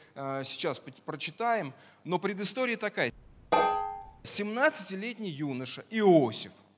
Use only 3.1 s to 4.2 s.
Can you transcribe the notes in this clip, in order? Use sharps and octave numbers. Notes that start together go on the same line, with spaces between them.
G#4 G5 A5